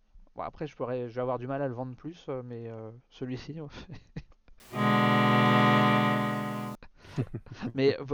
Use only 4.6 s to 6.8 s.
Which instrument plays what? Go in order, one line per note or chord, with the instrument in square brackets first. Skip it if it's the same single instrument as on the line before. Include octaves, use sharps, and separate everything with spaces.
[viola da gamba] B2 D3 G#3